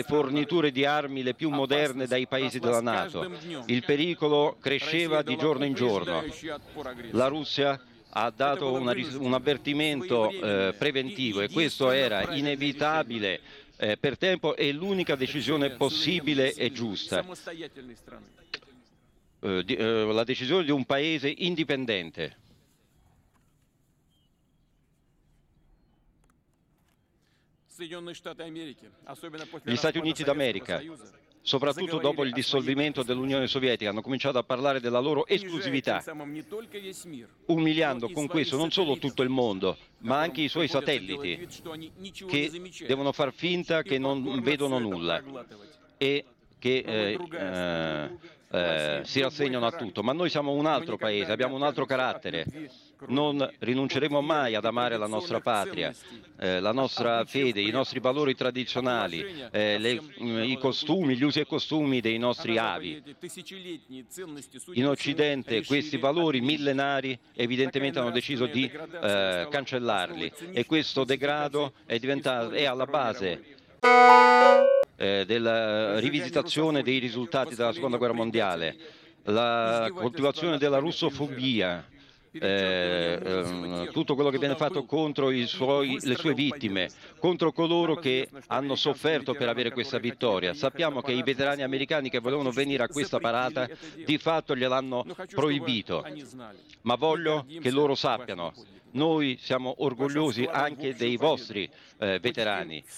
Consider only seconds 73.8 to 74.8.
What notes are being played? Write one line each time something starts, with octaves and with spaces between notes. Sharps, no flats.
B3 A#4 F#5 C#7
A5 B5
C5 C#5